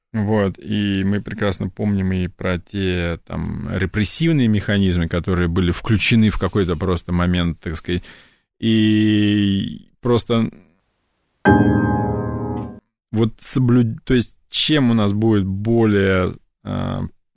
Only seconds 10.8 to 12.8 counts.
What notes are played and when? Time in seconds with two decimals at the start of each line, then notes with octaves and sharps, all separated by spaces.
11.45 D#1 E2 G#2 D3 G#5 G6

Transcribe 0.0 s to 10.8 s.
вот, и мы прекрасно помним и про те там репрессивные механизмы, которые были включены в какой-то просто момент, так сказать, и просто